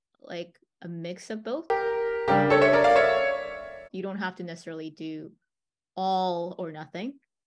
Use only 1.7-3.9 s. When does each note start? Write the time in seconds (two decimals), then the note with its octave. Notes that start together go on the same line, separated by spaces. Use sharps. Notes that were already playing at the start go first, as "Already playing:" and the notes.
Already playing: G4 A#4
2.28 C#3 G3 D4 G4 A#4
2.50 A4 C#5
2.61 C#5 E5
2.73 A#4 D5
2.84 D5 F5
2.96 C#5 E5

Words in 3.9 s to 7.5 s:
You don't have to necessarily do all or nothing.